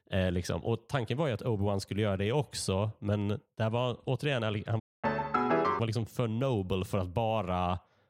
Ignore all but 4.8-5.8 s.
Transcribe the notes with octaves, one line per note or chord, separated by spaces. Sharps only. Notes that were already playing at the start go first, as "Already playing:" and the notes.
D2 A3 C#5 A5
A5
B2 F#4 G#4 G#5 E6
E3 G3 G#4 E5
F#2 C6 D6